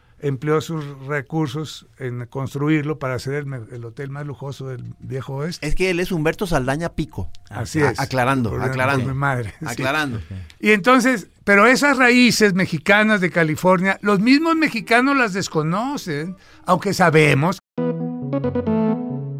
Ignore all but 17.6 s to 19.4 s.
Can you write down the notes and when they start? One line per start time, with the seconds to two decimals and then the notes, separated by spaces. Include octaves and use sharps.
17.78 E3 B3
18.00 B3
18.22 C#3
18.33 C#4
18.44 F#2 B3
18.55 B3
18.66 E3 A3
18.88 B3
19.10 C#3